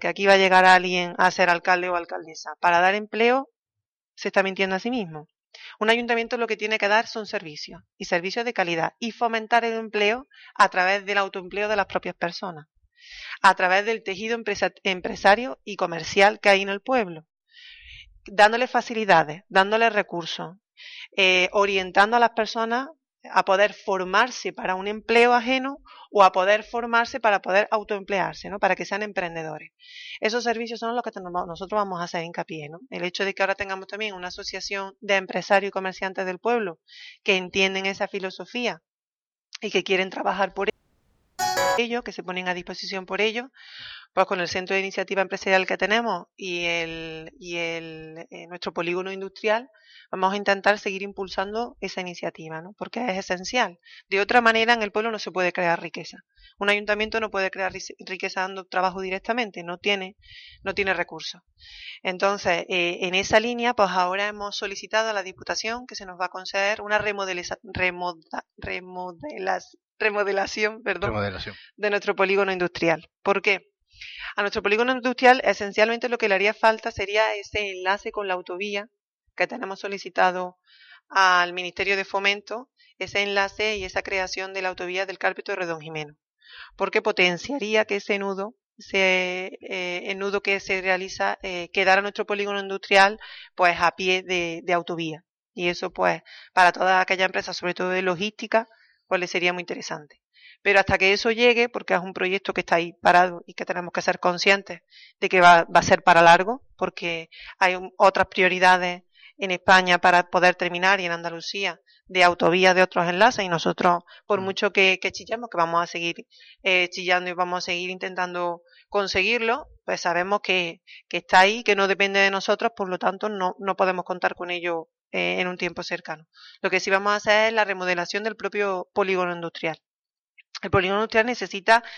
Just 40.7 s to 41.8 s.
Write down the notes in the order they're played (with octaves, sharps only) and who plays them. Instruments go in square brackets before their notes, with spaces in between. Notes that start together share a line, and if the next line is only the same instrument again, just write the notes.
[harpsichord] F#4 F#5 G#5
[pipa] C#5 [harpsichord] E5 G5 B5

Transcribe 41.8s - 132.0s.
ello, que se ponen a disposición por ello, pues con el centro de iniciativa empresarial que tenemos y el, y el eh, nuestro polígono industrial, vamos a intentar seguir impulsando esa iniciativa, ¿no? Porque es esencial. De otra manera, en el pueblo no se puede crear riqueza. Un ayuntamiento no puede crear riqueza dando trabajo directamente, no tiene, no tiene recursos. Entonces, eh, en esa línea, pues ahora hemos solicitado a la Diputación que se nos va a conceder una remodelación remodelación, perdón, de nuestro polígono industrial. ¿Por qué? A nuestro polígono industrial esencialmente lo que le haría falta sería ese enlace con la autovía que tenemos solicitado al Ministerio de Fomento, ese enlace y esa creación de la autovía del Cárpito de Redón Jimeno, porque potenciaría que ese nudo ese eh, el nudo que se realiza eh, quedara nuestro polígono industrial pues a pie de, de autovía y eso pues para todas aquellas empresas sobre todo de logística pues le sería muy interesante. Pero hasta que eso llegue, porque es un proyecto que está ahí parado y que tenemos que ser conscientes de que va, va a ser para largo, porque hay otras prioridades en España para poder terminar y en Andalucía de autovías de otros enlaces y nosotros, por mm. mucho que, que chillemos, que vamos a seguir eh, chillando y vamos a seguir intentando conseguirlo, pues sabemos que, que está ahí, que no depende de nosotros, por lo tanto no, no podemos contar con ello en un tiempo cercano. Lo que sí vamos a hacer es la remodelación del propio polígono industrial. El polígono industrial necesita